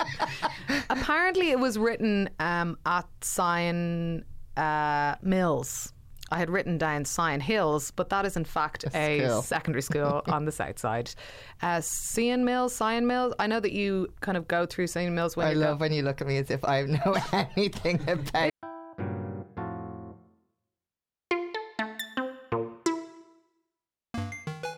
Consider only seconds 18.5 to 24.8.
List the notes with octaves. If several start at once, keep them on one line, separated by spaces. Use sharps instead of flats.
E4 G5
G2 A#2 C#3 F#3 G3
F2 A2 F4 F#4 A5
F4
A4
A3
A6
C4
A#2
E4
G2 A#3
C7
D#3
B4 G#5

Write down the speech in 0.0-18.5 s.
Apparently, it was written um, at Sion uh, Mills. I had written down Sion Hills, but that is in fact a, school. secondary school on the south side. Uh, Sion Mills, Sion Mills. I know that you kind of go through Sion Mills when I you go. love when you look at me as if I know anything about.